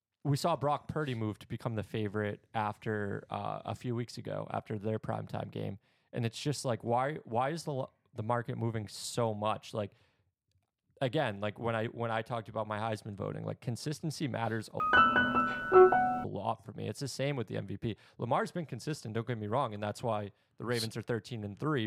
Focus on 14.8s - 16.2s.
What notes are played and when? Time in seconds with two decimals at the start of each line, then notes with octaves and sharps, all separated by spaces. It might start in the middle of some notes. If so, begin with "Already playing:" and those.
Already playing: D#6
14.93 F#6
14.97 E6
15.16 F#6
15.35 E6
15.73 F#4 E6
15.92 F#5